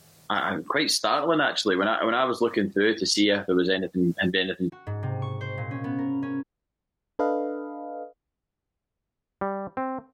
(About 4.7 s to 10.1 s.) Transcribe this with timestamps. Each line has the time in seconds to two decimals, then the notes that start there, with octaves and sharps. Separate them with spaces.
4.72 F#4
4.87 G#2
5.03 C3
5.22 C#6
5.41 C5
5.58 A#2
5.71 C#4
5.84 B3
5.98 A#4
6.23 C#4
7.19 D4 A4 B4 D#5 F5
9.41 G3
9.77 C4